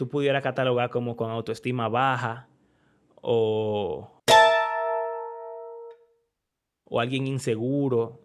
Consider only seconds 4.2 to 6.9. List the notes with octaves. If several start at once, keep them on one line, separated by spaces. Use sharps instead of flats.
A#4 E5 A5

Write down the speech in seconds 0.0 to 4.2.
tú pudieras catalogar como con autoestima baja o,